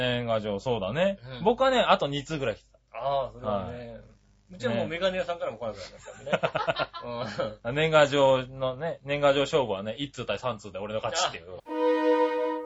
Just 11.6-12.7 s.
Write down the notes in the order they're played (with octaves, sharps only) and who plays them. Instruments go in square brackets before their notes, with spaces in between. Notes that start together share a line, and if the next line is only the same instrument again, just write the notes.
[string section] D#4 B4